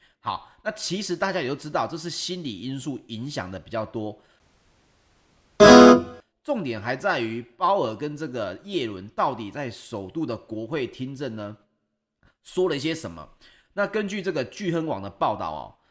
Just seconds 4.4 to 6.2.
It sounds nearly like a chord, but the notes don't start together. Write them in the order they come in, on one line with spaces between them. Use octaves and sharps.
G#3 E4 E3 B3 F4